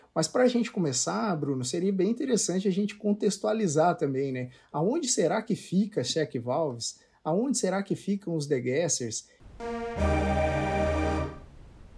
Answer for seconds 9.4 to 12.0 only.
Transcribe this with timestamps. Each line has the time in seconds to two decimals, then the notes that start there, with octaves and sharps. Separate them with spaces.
9.60 A#3
9.96 D#2 C#3 G3 D#4 G5 D6